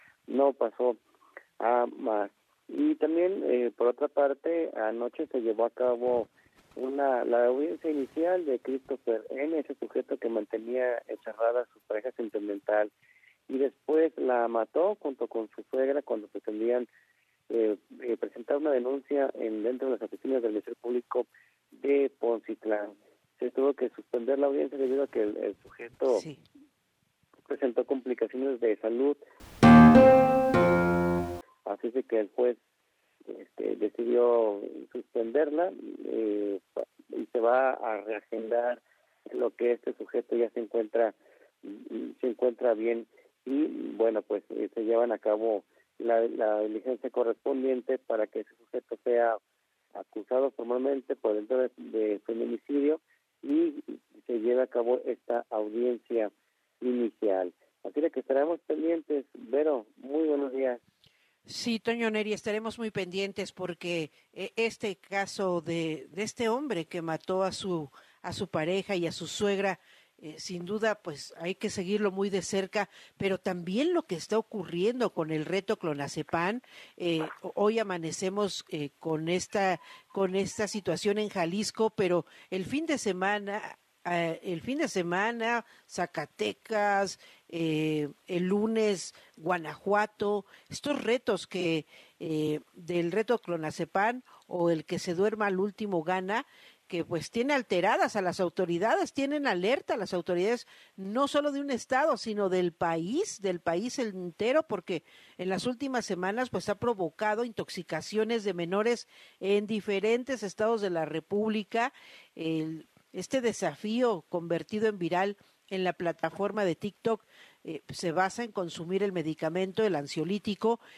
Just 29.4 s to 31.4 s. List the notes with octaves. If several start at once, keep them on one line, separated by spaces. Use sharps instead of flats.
D#2
C4
F2